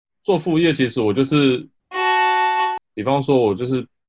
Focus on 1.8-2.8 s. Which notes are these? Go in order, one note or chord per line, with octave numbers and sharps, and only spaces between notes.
F#4 A5